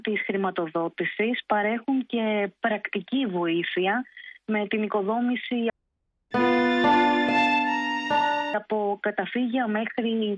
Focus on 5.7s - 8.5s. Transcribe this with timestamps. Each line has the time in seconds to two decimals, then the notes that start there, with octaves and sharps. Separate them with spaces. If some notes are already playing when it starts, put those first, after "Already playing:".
6.34 B3 F4 A6
6.84 D4
7.28 F5 A5
7.68 A#5
8.10 D4